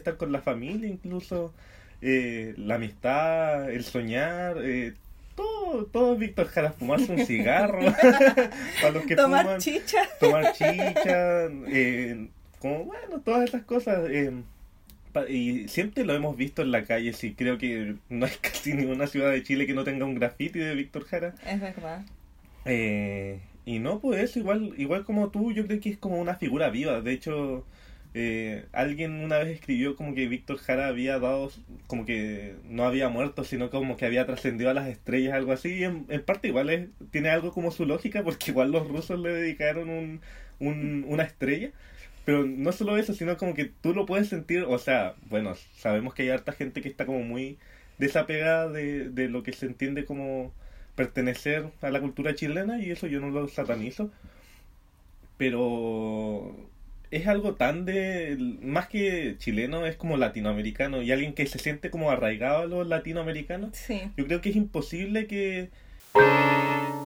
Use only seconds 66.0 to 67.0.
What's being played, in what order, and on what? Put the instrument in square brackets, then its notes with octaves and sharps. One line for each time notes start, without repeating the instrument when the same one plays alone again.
[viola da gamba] C#3 D4 A4 [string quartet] D#4 [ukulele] G#4 C5 [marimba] A#5 G6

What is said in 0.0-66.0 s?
estar con la familia incluso, eh, la amistad, el soñar, eh, todo, todo Víctor Jara, fumarse un cigarro, para los que Tomar fuman, chicha. tomar chicha, eh, como bueno, todas esas cosas. eh, y siempre lo hemos visto en la calle, sí, creo que no hay casi ninguna ciudad de Chile que no tenga un graffiti de Víctor Jara. Es verdad. Eh, y no, pues igual, igual como tú, yo creo que es como una figura viva. De hecho, eh, alguien una vez escribió como que Víctor Jara había dado, como que no había muerto, sino como que había trascendido a las estrellas, algo así. Y en, parte igual tiene algo como su lógica, porque igual los rusos le dedicaron un- una estrella. Pero no solo eso, sino como que tú lo puedes sentir, o sea, bueno, sabemos que hay harta gente que está como muy desapegada de, de lo que se entiende como pertenecer a la cultura chilena y eso yo no lo satanizo. Pero es algo tan de, más que chileno, es como latinoamericano y alguien que se siente como arraigado a los latinoamericanos. Sí. Yo creo que es imposible que,